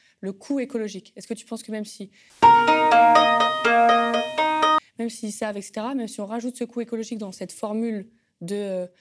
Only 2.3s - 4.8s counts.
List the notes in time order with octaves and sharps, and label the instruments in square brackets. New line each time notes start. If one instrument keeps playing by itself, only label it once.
[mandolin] A#4 [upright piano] A#5
[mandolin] D#4
A#3
D#5
D#5
A#3
D#5
D#5
D#4
D#5